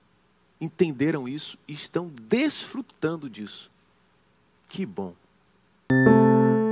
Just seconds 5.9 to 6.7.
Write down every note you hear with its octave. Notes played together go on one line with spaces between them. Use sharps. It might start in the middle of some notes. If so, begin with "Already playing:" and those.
Already playing: C3 A6
A3